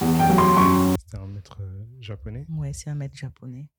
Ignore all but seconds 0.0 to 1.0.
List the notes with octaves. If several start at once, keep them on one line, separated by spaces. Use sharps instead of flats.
E2
G5
F#3
C6
F#2 C#6